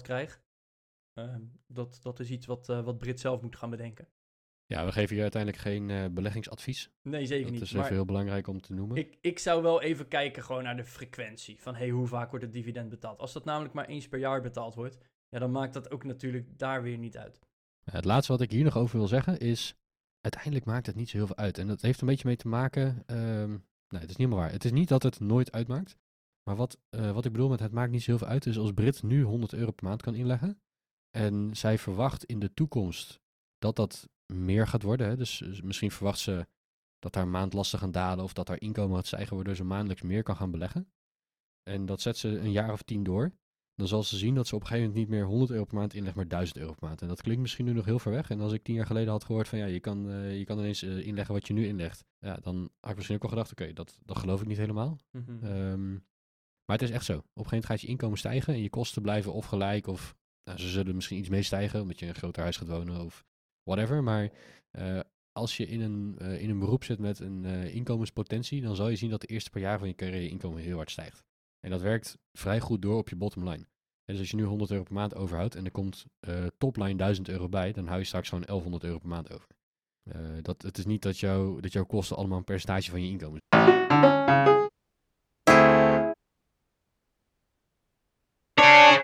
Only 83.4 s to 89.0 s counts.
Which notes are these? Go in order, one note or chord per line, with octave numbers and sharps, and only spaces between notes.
A1
F#4
D3
C#4
C#3
G#4
D2 A3 C4 E4 G#4
D4 G#4 C#5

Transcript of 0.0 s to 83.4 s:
krijg. Uh, dat, dat is iets wat, uh, wat Brit zelf moet gaan bedenken. Ja, we geven je uiteindelijk geen uh, beleggingsadvies. Nee, zeker dat niet. Dat is even heel belangrijk om te noemen. Ik, ik zou wel even kijken gewoon naar de frequentie. Van hey, hoe vaak wordt het dividend betaald? Als dat namelijk maar eens per jaar betaald wordt, ja, dan maakt dat ook natuurlijk daar weer niet uit. Het laatste wat ik hier nog over wil zeggen is, uiteindelijk maakt het niet zo heel veel uit. En dat heeft een beetje mee te maken, um, nee, het is niet helemaal waar. Het is niet dat het nooit uitmaakt. Maar wat, uh, wat ik bedoel met het maakt niet zo heel veel uit, is als Brit nu 100 euro per maand kan inleggen. En zij verwacht in de toekomst dat dat meer gaat worden. Hè? Dus, dus, misschien verwacht ze dat haar maandlasten gaan dalen of dat haar inkomen gaat stijgen, waardoor ze maandelijks meer kan gaan beleggen. En dat zet ze een jaar of tien door. dan zal ze zien dat ze op een gegeven moment niet meer 100 euro per maand inlegt, maar 1000 euro per maand. En dat klinkt misschien nu nog heel ver weg. En als ik tien jaar geleden had gehoord van ja, je kan, eh, je kan ineens eh, inleggen wat je nu inlegt, ja, dan had ik misschien ook wel gedacht, oké, dat, dat geloof ik niet helemaal. Mhm. Ehm, maar het is echt zo. Op een gegeven moment gaat je inkomen stijgen en je kosten blijven of gelijk of nou, ze zullen misschien iets mee stijgen omdat je in een groter huis gaat wonen of whatever. Maar eh, als je in een, eh, in een beroep zit met een eh, inkomenspotentie, dan zal je zien dat de eerste paar jaar van je carrière je inkomen heel hard stijgt. En dat werkt vrij goed door op je bottom line. En dus als je nu 100 euro per maand overhoudt en er komt topline 1000 euro bij, dan hou je straks gewoon 1100 euro per maand over. Dat, het is niet dat, jou, dat jouw kosten allemaal een percentage van je inkomen